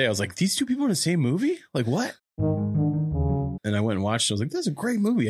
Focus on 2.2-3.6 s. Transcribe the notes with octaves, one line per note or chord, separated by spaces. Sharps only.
G#2 D#3
G#3
D3 D#3
D#3
D#2 C#3
F#3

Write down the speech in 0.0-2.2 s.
I was like, these two people in the same movie? Like what?